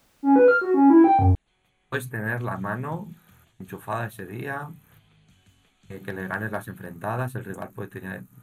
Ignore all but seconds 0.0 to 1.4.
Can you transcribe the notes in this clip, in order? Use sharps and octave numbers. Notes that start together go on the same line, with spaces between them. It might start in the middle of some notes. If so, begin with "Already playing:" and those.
C#4
B4
F6
F#4
C#4
E4
G5
F#2